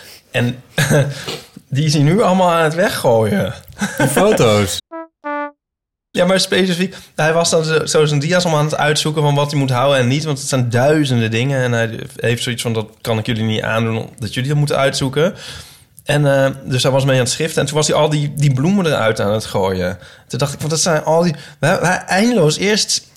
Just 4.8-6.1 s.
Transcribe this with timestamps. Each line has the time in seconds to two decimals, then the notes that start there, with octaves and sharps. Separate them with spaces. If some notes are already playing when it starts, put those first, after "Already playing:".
4.92 E4
5.25 D4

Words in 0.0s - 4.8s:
En die is hij nu allemaal aan het weggooien. Die foto's.